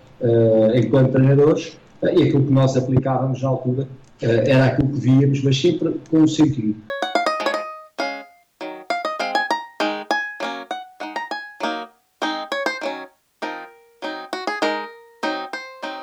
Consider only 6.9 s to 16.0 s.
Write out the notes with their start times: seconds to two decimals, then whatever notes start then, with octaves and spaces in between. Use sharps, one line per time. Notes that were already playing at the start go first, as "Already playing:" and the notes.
Already playing: C#5
7.02 F#5
7.15 F5
7.26 D#5
7.40 F3 G#3
7.46 C#5
7.54 D#5
7.99 G#3 C#4 F5
8.61 D#3 F#3
8.90 F5
9.05 D#5
9.19 G#3 C4 F5
9.35 G#5
9.51 A#5
9.80 D#3 G#3 D#4
10.11 G#5
10.40 F#3 A#3 C#4
10.71 F#5
11.00 G#3 D#4 F#5
11.16 A#5
11.31 G#5
11.60 F#3 A#3 D#4
12.22 G#3 C4 D#4
12.52 C#5
12.66 C5
12.81 D#3 F#3 C#4
13.42 F3 C4 D#4 A#4
14.02 F#3 C4 D#4
14.33 F#4
14.47 G#4
14.62 G#3 D#4 A#4
15.23 F#3 C4 D#4
15.53 C5
15.83 D#3 F#3 C4 D#4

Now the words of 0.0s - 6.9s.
uh, enquanto treinadores uh, e aquilo que nós aplicávamos na altura era aquilo que víamos, mas sempre com um sentido.